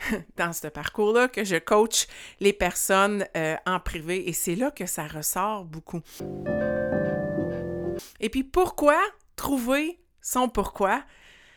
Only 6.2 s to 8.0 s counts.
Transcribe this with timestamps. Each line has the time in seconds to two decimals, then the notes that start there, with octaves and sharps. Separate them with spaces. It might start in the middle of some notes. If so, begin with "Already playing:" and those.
Already playing: G2 D3 G3 C4 F4
6.46 F1 F2 D3 A3 C4 D5
6.61 C5
6.77 C5
6.92 A1 G2 D3 D5
7.37 F1 F2 F3
7.84 G3 F4